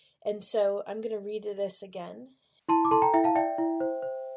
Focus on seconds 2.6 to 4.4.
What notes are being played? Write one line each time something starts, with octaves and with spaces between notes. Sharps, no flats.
E4 A5 C6
D6
A4 A5 C6
G5 A#5
E4 E5 G5
F5 A5
D5 E5 G5
E4
C5
C5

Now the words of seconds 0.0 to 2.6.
And so I'm going to read this again